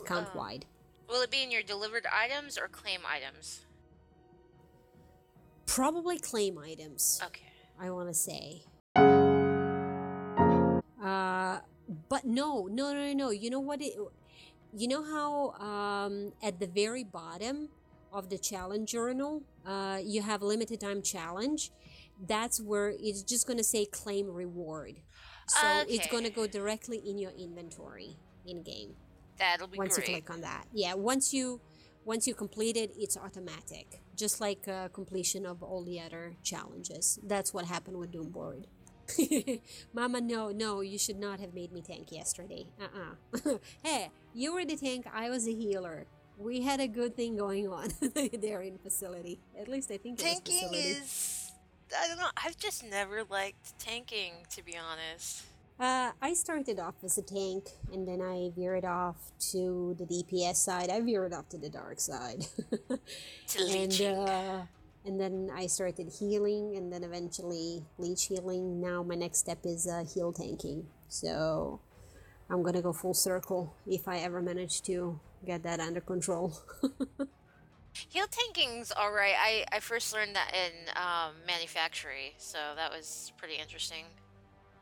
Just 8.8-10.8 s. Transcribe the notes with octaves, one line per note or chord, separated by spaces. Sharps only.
F#2 C#3 G#3 F#5
F2 C#3 F3 A#3 A#5